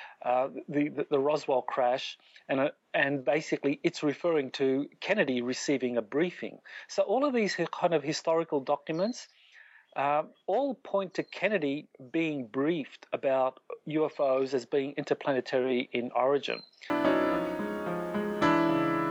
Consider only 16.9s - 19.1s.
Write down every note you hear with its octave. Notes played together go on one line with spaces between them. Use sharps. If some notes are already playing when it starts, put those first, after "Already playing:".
Already playing: B2 F#3 B3 D4 E4
F#3 C#4 D#4
F3
G#3
F3
G#3
E3 D4 E4
C#3